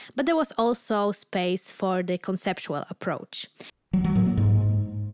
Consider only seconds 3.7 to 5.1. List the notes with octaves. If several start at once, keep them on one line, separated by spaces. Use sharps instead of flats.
F#3
F#3
A2
A#3
G#2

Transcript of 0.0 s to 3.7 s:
but there was also space for the conceptual approach.